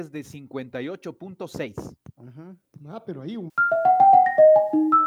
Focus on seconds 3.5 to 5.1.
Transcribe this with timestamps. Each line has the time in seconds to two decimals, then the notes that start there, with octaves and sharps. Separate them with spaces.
3.58 F6
3.72 E5
3.85 F#5
4.00 G5
4.13 F#5
4.26 A#6
4.38 D#5
4.56 G#5
4.73 D#4
4.92 E6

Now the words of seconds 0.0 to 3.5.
es de 58.6. Ujú. Ah, pero ahí, un